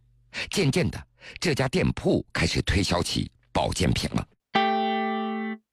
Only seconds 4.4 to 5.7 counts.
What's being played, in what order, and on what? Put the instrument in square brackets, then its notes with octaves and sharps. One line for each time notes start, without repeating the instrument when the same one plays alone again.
[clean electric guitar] A3 G4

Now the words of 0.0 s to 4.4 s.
渐渐的。这家店铺开始推销起保健品了。